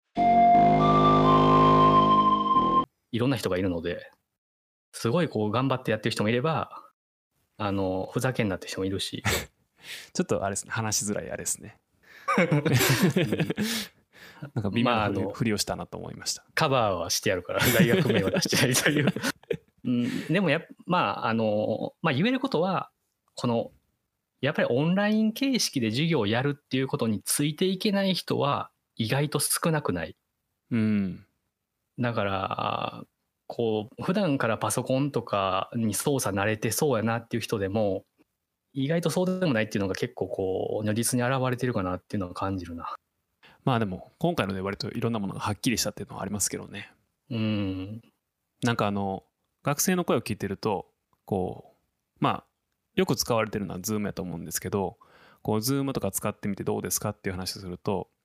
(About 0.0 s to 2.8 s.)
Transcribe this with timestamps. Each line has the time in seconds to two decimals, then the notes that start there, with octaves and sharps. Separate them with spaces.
0.16 F#1 F5
0.54 G#1
0.79 D6
1.23 C6
2.54 E1